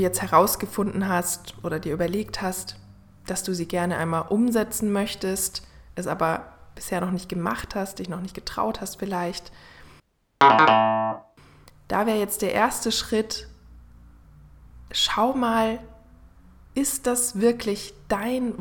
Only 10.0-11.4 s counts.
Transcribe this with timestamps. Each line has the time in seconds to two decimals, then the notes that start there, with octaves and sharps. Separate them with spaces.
10.41 C#3
10.50 A2
10.59 D#3
10.67 A2